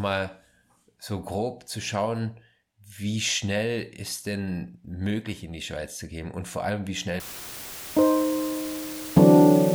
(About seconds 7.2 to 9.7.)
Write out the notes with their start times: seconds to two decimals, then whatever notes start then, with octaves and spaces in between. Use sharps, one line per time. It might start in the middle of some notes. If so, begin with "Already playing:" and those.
7.97 D#4 C5
9.16 D3 E3 F#3 C4 D4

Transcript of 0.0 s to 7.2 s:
mal so grob zu schauen, wie schnell ist denn möglich in die Schweiz zu gehen und vor allem wie schnell